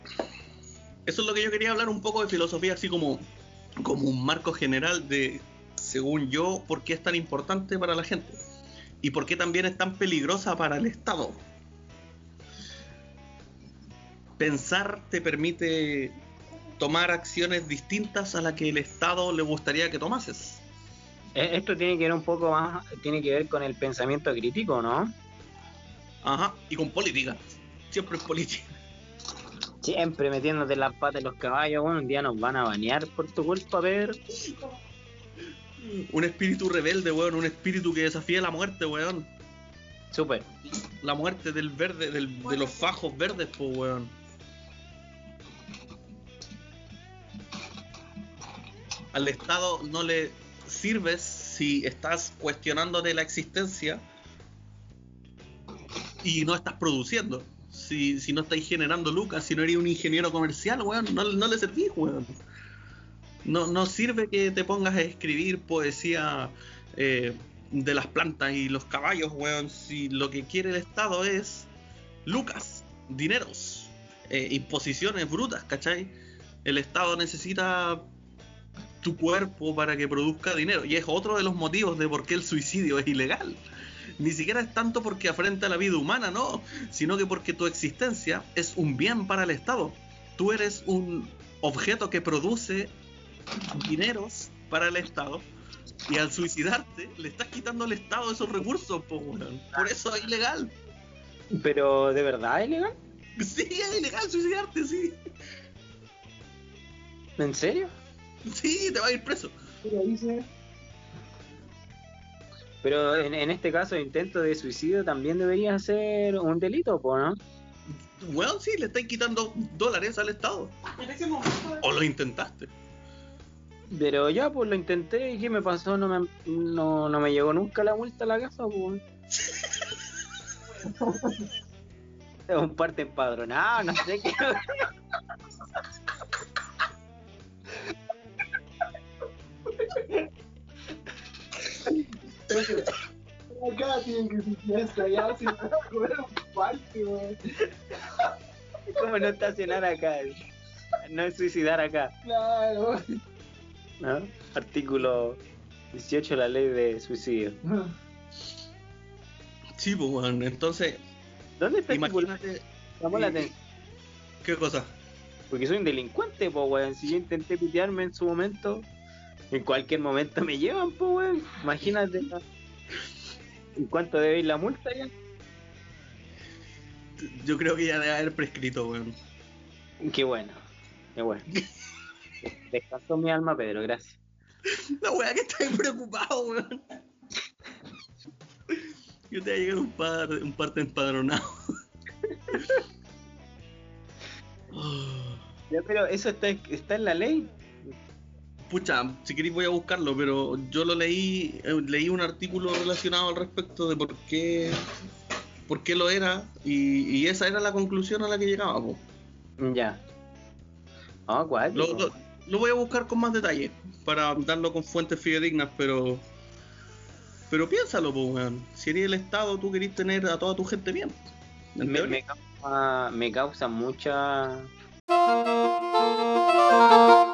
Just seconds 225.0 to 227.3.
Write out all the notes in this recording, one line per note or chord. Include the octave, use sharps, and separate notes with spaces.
F4 E5
A#3 F5
A#3 E5
F4
F4
A4
A#3
A#3
F4
E5
F4 D5
A#3 C5
A#4
A#3 A4
F4 A#4